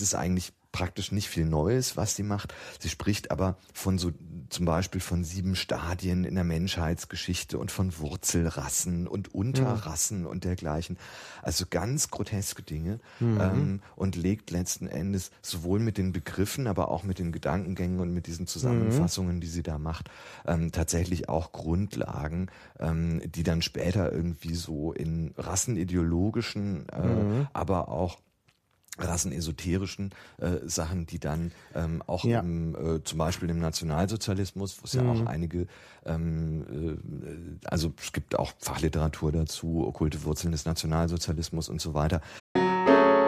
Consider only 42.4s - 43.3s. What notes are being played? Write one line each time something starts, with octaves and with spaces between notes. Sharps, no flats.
F#3
A3 C#4 G#4